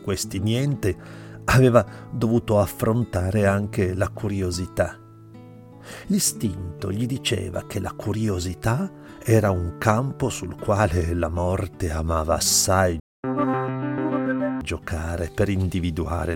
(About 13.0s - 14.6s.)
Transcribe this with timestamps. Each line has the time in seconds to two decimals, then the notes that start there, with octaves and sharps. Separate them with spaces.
13.24 C3 C4
13.35 C3 D4
13.46 C4
13.53 C3
13.68 C3
13.82 D4
13.98 C3 D#4
14.12 C4 D4
14.26 C4 C5
14.40 C4 D5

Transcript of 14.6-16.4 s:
giocare per individuare